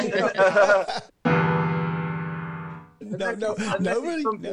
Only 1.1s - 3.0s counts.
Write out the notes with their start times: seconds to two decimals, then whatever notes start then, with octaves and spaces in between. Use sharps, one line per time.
1.25 E2 G2 A#2 D3 E3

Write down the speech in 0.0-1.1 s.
who dropped out.